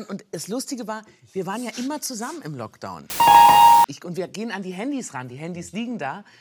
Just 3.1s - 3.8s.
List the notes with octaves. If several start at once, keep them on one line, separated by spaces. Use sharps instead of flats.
A#5
G#5
A#5
A#5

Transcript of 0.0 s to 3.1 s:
Und das Lustige war, wir waren ja immer zusammen im Lockdown.